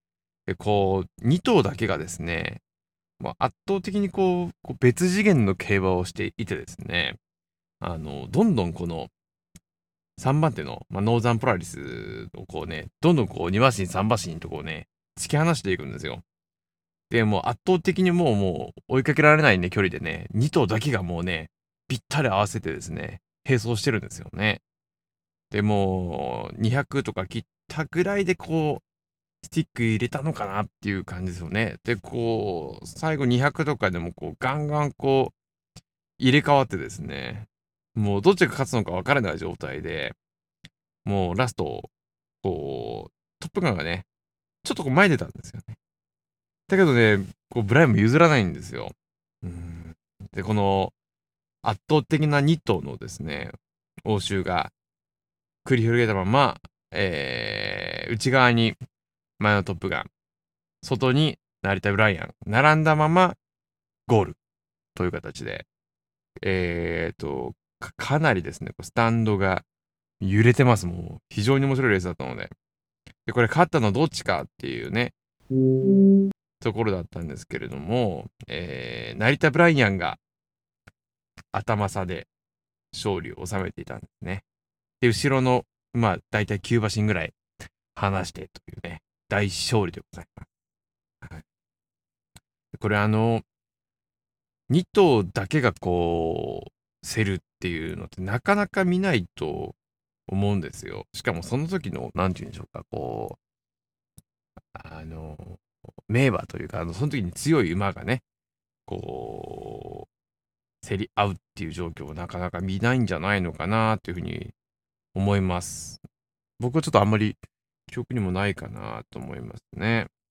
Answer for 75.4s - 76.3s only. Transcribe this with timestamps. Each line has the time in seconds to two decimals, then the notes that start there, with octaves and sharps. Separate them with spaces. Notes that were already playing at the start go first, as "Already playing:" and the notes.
75.51 C3
75.83 G3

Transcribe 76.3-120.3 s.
ところだったんですけれども、えー、成田ブライアンが頭差で勝利を収めていたんですね。で、後ろの、まあ、だいたい9馬身ぐらい 離してというね、大勝利でございます。はい、これあの、2頭だけがこう、競るっていうのってなかなか見ないと思うんですよ。しかもその時の、なんて言うんでしょうか、こう、あの、名馬というか、あのその時に強い馬がね、こう、競り合うっていう状況をなかなか見ないんじゃないのかなっていうふうに思います。僕はちょっとあんまり記憶にもないかなと思いますね。